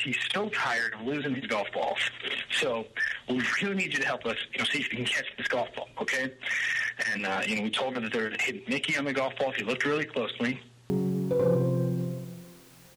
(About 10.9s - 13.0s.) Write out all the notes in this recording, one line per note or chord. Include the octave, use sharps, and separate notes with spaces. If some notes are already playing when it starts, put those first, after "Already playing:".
Already playing: C#3 F#3
B4
C3 F3 C5